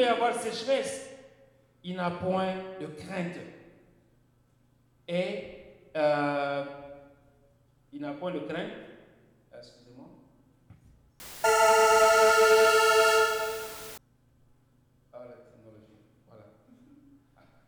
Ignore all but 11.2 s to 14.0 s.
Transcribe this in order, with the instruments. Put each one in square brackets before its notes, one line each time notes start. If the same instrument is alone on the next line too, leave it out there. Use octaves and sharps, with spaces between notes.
[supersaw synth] A4 E5 F6